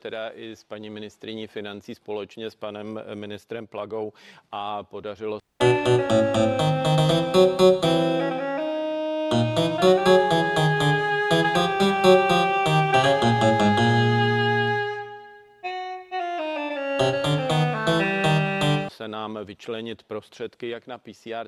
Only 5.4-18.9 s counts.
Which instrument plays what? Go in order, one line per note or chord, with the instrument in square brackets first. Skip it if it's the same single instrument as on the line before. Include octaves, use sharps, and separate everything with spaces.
[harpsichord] B2 [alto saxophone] D4
[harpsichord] B2
[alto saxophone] C#4
[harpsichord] A2
[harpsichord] A2 [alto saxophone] C4
[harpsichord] D#3
D#3
D#3
E3
F#3
F#3
[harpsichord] E3 [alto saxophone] C4
[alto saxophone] C#4
C4
C#4
D#4
[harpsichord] A#2
E3
[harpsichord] F#3 [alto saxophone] F4
[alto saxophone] F#4
G4
[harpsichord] F#3 [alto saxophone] G#4
[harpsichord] E3
D#3
D3
E3
[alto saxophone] G#4
[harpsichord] F3 [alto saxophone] G4
[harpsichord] G3
F#3
F3
D#3
[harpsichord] C3 [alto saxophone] G4
[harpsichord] C#3 [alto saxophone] G#4
[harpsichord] A#2
A2
G#2
A#2
[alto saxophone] F#4
F#4
F4
D#4
D4
D4
C#4
[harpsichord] C3
[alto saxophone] C#4
[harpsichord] D3
[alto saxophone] C4
[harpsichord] D#3 [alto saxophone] B3
[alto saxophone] A3
[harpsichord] E3
[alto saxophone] G3
[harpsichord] D#3
D3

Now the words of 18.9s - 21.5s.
se nám vyčlenit prostředky jak na PCR